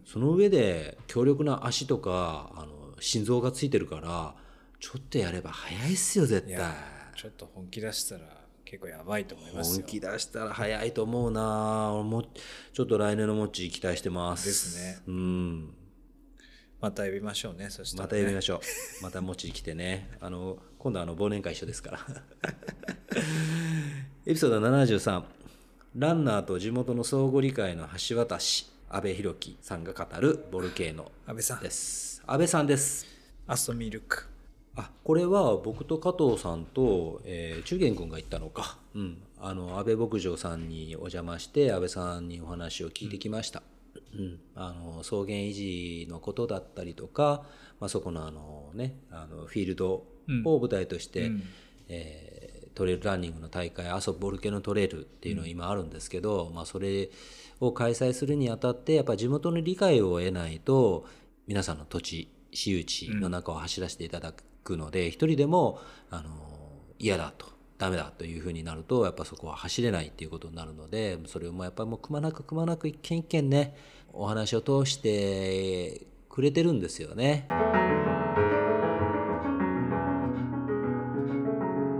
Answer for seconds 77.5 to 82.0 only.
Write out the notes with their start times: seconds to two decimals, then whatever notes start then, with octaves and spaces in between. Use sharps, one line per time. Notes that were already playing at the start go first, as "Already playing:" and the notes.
Already playing: E2
77.59 A3
77.74 F#3
77.89 D3
78.06 E2
78.20 A3
78.36 G#2
78.51 D4
78.67 A3
78.82 E3
78.98 G#2
79.13 D4
79.28 E2
79.44 C#4
79.60 F#3
79.76 B2
79.91 E2
80.06 C#4
80.21 B2
80.37 B2
80.52 C#4
80.68 G#3
80.83 B2
80.99 B2
81.14 C#3
81.30 C#4
81.45 A3
81.61 F#3
81.76 C#3